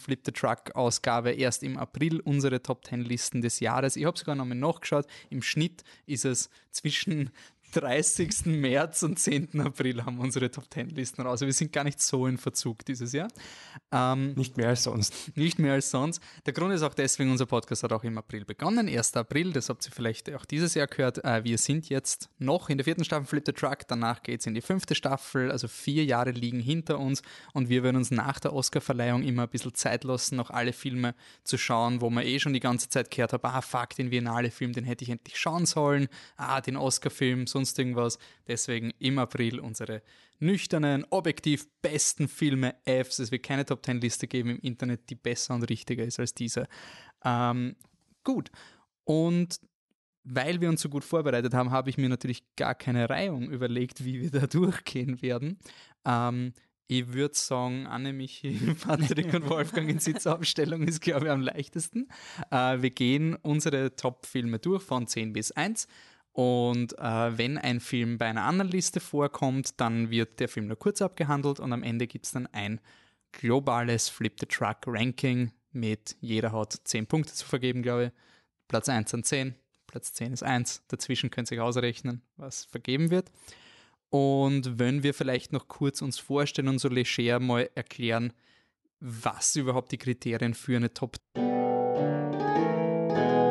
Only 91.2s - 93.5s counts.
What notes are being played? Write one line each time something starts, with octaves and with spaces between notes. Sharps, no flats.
B2 G3 B3 A4
D3 F#3 A#3
G4
G#4
A4
E3 A3 A#4
G#4
B2 G#3 B3 A4
G#4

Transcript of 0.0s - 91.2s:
Flip the Truck-Ausgabe, erst im April unsere Top 10 Listen des Jahres. Ich habe sogar nochmal nachgeschaut. Im Schnitt ist es zwischen 30. März und 10. April haben wir unsere Top 10 Listen raus. Also wir sind gar nicht so in Verzug dieses Jahr. Ähm, Nicht mehr als sonst. nicht mehr als sonst. Der Grund ist auch deswegen, unser Podcast hat auch im April begonnen, 1. April, das habt ihr vielleicht auch dieses Jahr gehört. Äh, Wir sind jetzt noch in der vierten Staffel Flip the Truck, danach geht's in die fünfte Staffel, also vier Jahre liegen hinter uns und wir werden uns nach der Oscarverleihung immer ein bisschen Zeit lassen, noch alle Filme zu schauen, wo man eh schon die ganze Zeit gehört hat, ah fuck, den Biennale-Film, den hätte ich endlich schauen sollen, ah, den Oscar-Film, sonst irgendwas. Deswegen im April unsere nüchternen, objektiv besten Filme Fs. Es wird keine Top 10 Liste geben im Internet, die besser und richtiger ist als diese. Ähm, gut. Und weil wir uns so gut vorbereitet haben, habe ich mir natürlich gar keine Reihung überlegt, wie wir da durchgehen werden. Ähm, ich würde sagen, Anne, Michi, Patrick und Wolfgang in Sitzaufstellung ist, glaube ich, am leichtesten. Äh, wir gehen unsere Top-Filme durch von 10 bis 1. Und äh, wenn ein Film bei einer anderen Liste vorkommt, dann wird der Film nur kurz abgehandelt und am Ende gibt's dann ein globales Flip the Truck Ranking mit jeder hat 10 Punkte zu vergeben, glaube ich. Platz 1 an 10, Platz 10 ist 1. Dazwischen könnt ihr euch ausrechnen, was vergeben wird. Und wenn wir vielleicht noch kurz uns vorstellen und so leger mal erklären, was überhaupt die Kriterien für eine Top